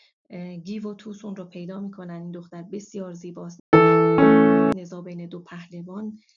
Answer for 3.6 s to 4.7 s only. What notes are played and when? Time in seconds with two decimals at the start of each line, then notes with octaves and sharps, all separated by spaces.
3.73 E3 A4
4.18 A3 C#4